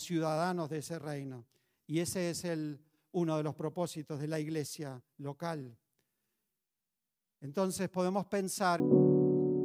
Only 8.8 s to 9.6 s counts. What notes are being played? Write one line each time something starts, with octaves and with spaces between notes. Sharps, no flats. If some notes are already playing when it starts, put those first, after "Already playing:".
Already playing: D3 F#3 B3
D3 F#3 B3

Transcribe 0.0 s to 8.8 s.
ciudadanos de ese reino. Y ese es uno de los propósitos de la iglesia local. Entonces podemos pensar